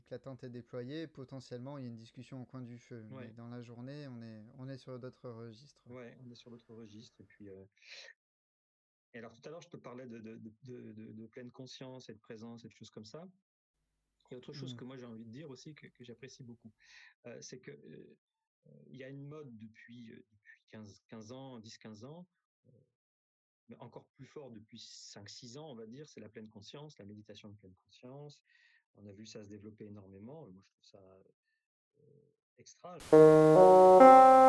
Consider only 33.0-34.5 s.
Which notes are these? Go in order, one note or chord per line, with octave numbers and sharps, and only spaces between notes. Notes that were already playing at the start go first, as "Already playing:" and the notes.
D#3
F#3
C4